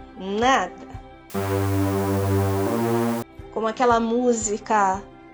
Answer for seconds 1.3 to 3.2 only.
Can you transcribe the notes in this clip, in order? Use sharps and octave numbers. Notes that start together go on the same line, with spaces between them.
G2
G2
A#2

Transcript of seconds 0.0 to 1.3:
nada,